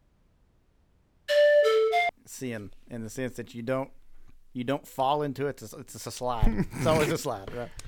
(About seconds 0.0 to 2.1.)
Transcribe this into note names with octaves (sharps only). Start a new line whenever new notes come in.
D5
A4
F5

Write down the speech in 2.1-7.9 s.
sin in the sense that you don't you don't fall into it. It's a, it's a slide. It's always a slide, right?